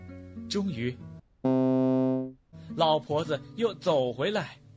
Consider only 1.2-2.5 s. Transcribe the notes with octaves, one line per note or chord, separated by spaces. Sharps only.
C3